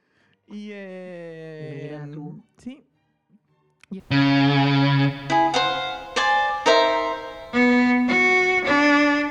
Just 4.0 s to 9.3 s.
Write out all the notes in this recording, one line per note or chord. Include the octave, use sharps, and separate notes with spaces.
C#3
E4 G#4
C5 F5 F#5
C5 D5 G#5
D#4 A#4 C5 E5
B3
F#4
D4